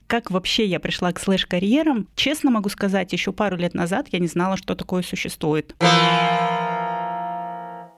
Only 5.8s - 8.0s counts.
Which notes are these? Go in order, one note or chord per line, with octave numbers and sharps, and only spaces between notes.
E3 F3 A#3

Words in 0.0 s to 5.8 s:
Как вообще я пришла к слэш-карьерам? Честно могу сказать, еще пару лет назад я не знала, что такое существует.